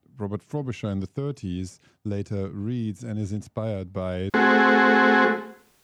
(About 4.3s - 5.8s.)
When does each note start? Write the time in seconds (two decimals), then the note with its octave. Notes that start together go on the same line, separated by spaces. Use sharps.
4.34 A3 C4 F#4 G#4